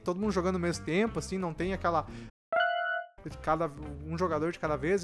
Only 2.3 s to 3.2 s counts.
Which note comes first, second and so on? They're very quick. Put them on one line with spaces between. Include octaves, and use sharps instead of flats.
E5 F5 F#6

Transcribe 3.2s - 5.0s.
Cada, um jogador de cada vez.